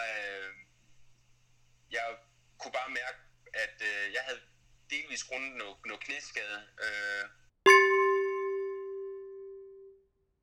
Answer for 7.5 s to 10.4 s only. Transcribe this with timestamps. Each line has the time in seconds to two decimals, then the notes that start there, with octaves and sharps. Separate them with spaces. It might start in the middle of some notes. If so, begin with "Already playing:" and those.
7.66 G4 C6 A6 C#7